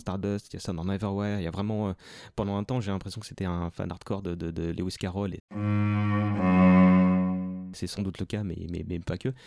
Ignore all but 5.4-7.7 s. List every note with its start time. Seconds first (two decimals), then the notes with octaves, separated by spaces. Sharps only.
5.54 G#2
6.35 F#2